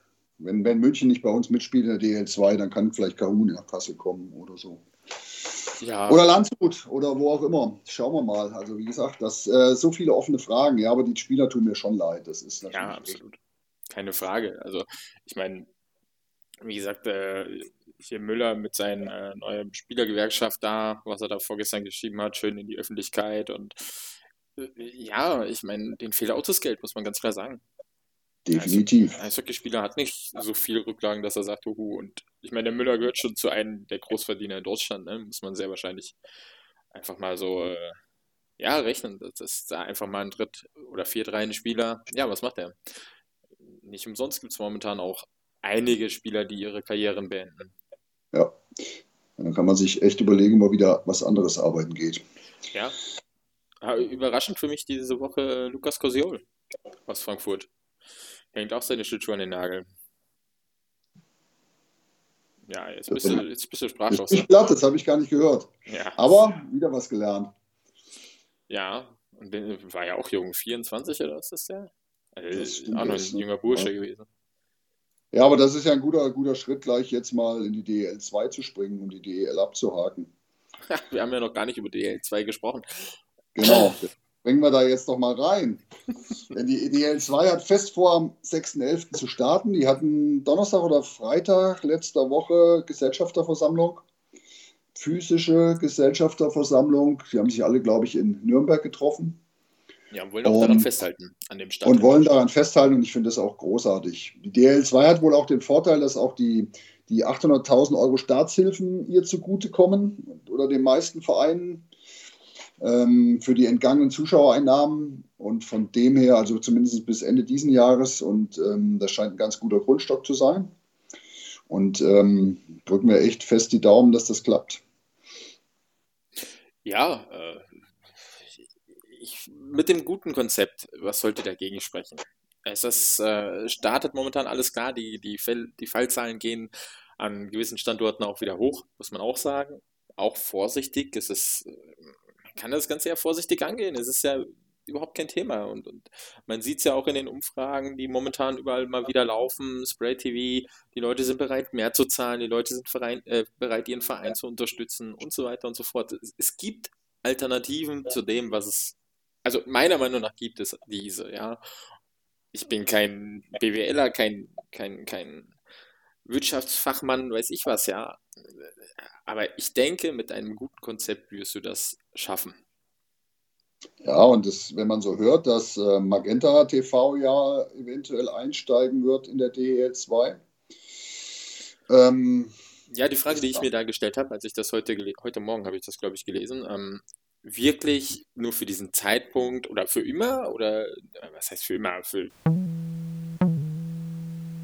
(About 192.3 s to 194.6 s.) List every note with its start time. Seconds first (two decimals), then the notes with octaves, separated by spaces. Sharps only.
192.46 E3
192.56 F#3
192.66 E3
193.41 F#3
193.48 E3
193.57 C#3
193.62 D#3
193.77 E3